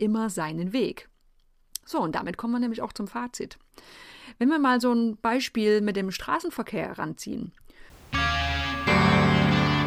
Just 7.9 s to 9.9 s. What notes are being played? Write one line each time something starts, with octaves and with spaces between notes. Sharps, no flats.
D#2 C#4 F5 D6 G#6
D2 G2 D3 F#3 C4 C7 C#7
D4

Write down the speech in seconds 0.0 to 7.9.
immer seinen Weg. So, und damit kommen wir nämlich auch zum Fazit. Wenn wir mal so ein Beispiel mit dem Straßenverkehr heranziehen.